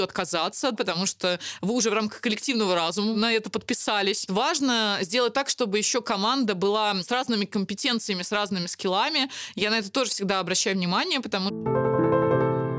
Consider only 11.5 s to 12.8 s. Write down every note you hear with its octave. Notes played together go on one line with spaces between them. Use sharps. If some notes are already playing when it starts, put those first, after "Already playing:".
Already playing: E3 A3
C3 A4
C5
A4
C5
E3 A4
C5
A4
C3 C5
A4